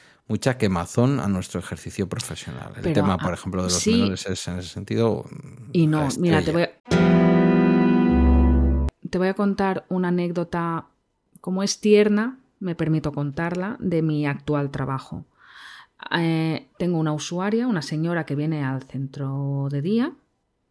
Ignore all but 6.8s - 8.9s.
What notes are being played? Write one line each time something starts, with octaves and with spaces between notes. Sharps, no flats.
E3 F3 G3 B3
C#2